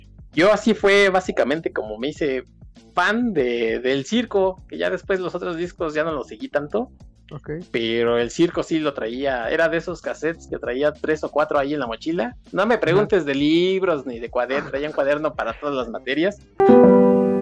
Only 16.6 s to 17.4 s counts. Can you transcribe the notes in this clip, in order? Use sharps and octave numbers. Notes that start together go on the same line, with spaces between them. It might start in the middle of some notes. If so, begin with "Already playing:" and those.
Already playing: G4
B3
G3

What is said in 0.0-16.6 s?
yo así fue básicamente como me hice fan de, del circo, que ya después los otros discos ya no los seguí tanto. Okay. Pero el circo sí lo traía, era de esos cassettes que traía tres o cuatro ahí en la mochila. No me preguntes de libros ni de cuaderno, traía un cuaderno para todas las materias,